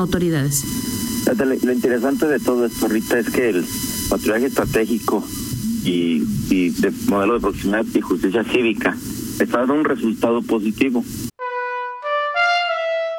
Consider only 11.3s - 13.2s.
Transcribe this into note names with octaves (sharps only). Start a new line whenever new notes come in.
B4
D5
F5
E5